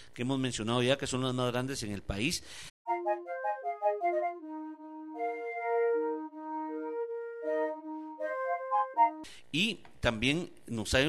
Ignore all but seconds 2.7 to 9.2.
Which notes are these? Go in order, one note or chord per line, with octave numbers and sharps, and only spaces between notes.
F4 F5 A#5
D#5 G#5
C5 F5
D#5 G#5
G#4 F5
D#5 G#5
F4 F5
D#5
F5
D#4
D#4
A#4 F5
A#4
D#4
D#4
A#4
A#4
D#4 D#5
D#4
C5 D#5
F5
C5
G#5 C6
D#4 F5 A#5